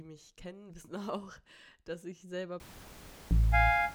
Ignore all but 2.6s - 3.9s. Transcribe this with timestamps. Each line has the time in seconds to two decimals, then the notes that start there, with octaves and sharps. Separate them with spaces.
3.31 A1
3.53 F5 G#5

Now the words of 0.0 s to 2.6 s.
mich kennen, wissen auch, dass ich selber